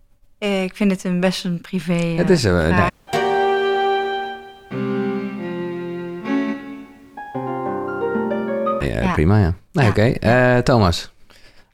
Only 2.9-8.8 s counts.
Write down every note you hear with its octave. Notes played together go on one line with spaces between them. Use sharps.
A#3 F#4 G4 D5 G5
C3 G3 G#3
F3
A3 C#4 F#4
G#5
C3
F4
G2
F6
A#4
A3
D5
C#5
D#6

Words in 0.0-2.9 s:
ik vind het een best een privé. eh, het is eh, vraag.